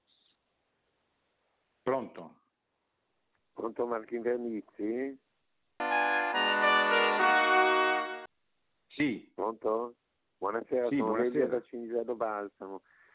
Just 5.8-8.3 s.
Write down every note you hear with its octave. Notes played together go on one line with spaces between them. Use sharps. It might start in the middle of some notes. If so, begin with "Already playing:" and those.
Already playing: B3 D4 F4
G#5
G#3 B3 D4 F#4 A#5
D5
A#4
A#3 D#4 F#4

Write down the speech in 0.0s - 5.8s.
Pronto? Pronto Martin Vernizzi?